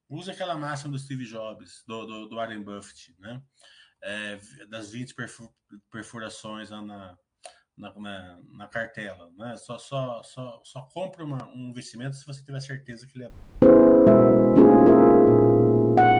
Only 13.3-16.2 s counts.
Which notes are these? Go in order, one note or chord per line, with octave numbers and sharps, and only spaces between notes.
B3 C#4 E4 G#4 B4 C5
B2 G#3 F#4 A#4 E5
A3 A#3 C#4 D#4 F4 G#4
F4 A#4 E5
A#2
F#5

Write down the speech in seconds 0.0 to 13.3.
Use aquela máxima do Steve Jobs, do, do, do Warren Buffett, né? É, das 20 perfurações na, na, na, na, cartela. Né? Só, só, só, só compre uma, um investimento se você tiver certeza que ele é